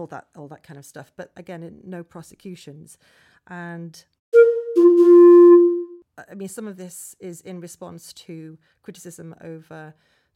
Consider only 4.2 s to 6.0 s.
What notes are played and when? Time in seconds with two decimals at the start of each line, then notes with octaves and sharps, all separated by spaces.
4.34 A#4
4.76 F4
4.98 F4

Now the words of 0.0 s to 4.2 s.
all that, all that kind of stuff. But again, no prosecutions. And